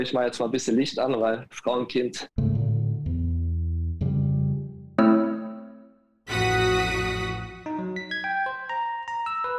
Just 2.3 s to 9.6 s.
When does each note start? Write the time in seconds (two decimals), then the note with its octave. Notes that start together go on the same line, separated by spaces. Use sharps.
2.38 G#2 C#3 G#3 A3
2.54 A2 D3
3.06 E2
4.01 F2 C#3 F3 G3
4.98 A3 C4 E4 C#5 E6 F6
6.28 A1 F2 F#4 F#5 D#6 B6
7.66 D#4
7.79 F#3
7.96 B6
8.11 G#6
8.24 G5
8.46 C5
8.70 A#5
9.08 A#5
9.26 E6
9.44 B4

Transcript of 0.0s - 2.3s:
ich mache jetzt mal ein bisschen Licht an, weil Frau und Kind